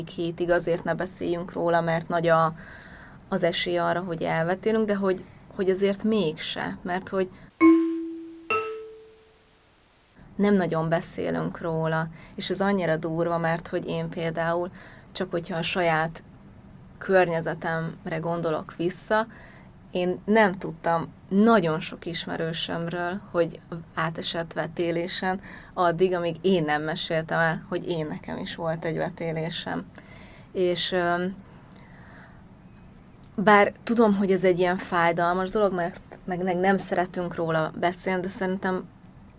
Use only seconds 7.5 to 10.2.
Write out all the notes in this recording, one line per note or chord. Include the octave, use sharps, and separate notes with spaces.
E4
A4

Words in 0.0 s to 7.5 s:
hétig azért ne beszéljünk róla, mert nagy a, az esély arra, hogy elvetélünk, de hogy, hogy azért mégse, mert hogy